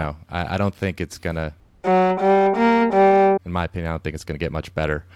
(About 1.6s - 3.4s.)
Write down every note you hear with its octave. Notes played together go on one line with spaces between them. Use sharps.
F#3
G3
A#3
G3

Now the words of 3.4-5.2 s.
In my opinion, I don't think it's gonna get much better.